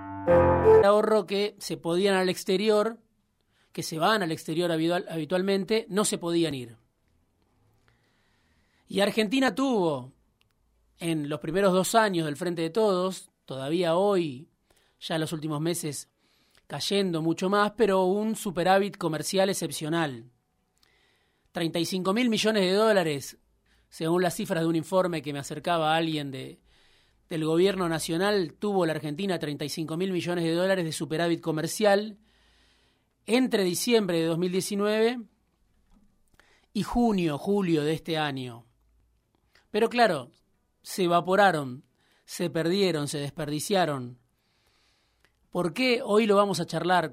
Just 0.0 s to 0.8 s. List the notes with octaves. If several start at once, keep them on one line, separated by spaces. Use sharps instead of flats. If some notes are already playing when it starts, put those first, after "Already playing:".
Already playing: G2
F1 F2 F3 C5
A4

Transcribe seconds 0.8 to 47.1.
ahorro que se podían al exterior, que se van al exterior habitualmente, no se podían ir. Y Argentina tuvo, en los primeros dos años del Frente de Todos, todavía hoy, ya en los últimos meses cayendo mucho más, pero un superávit comercial excepcional. 35 mil millones de dólares, según las cifras de un informe que me acercaba a alguien de, del gobierno nacional, tuvo la Argentina 35 mil millones de dólares de superávit comercial entre diciembre de 2019 y junio, julio de este año. Pero claro, se evaporaron, se perdieron, se desperdiciaron. ¿Por qué? Hoy lo vamos a charlar